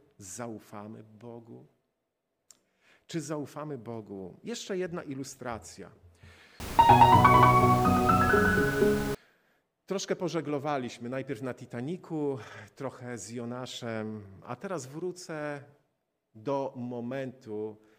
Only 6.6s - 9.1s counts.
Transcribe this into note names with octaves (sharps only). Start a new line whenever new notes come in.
A#5
B2 G#5
A#5
B1 B5
C#6
B2 B5
C#6
B2
F#2 D#6
D#6
F#2 E6
G#6
F#6
G#3 E6
F#6
C#3
G#3